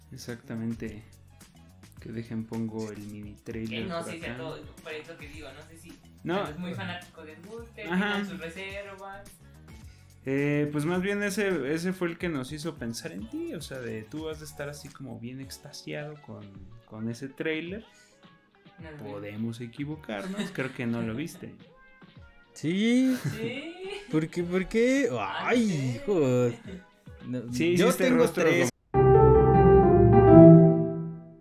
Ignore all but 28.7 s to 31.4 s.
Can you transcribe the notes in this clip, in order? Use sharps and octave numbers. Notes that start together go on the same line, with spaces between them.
C2 G4
C2 A4
C2 G4
F3 G4
C2
F4
A#2
A#3 G4
E3 E4